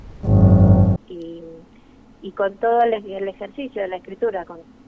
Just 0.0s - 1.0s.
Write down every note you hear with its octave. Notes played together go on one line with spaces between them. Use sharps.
G#1 F#2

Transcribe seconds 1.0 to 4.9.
Y, y con todo el, ejercicio de la escritura, con